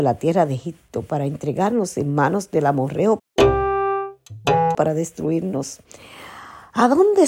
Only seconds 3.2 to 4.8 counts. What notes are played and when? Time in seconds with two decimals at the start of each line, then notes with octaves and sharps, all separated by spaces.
3.39 C2 C3 G4
4.47 C#3 E3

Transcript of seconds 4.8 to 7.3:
para destruirnos. ¿A dónde